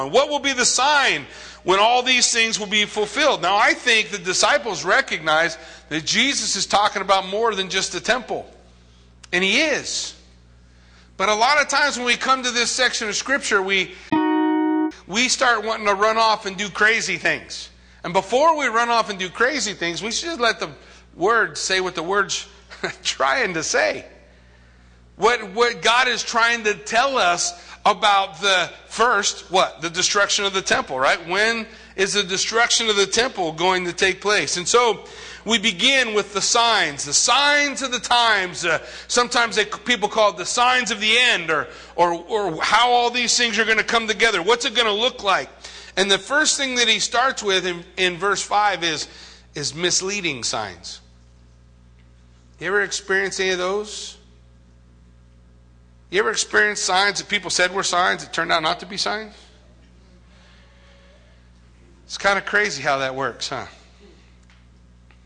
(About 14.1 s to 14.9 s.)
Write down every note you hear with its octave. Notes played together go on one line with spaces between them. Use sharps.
D#4 F#4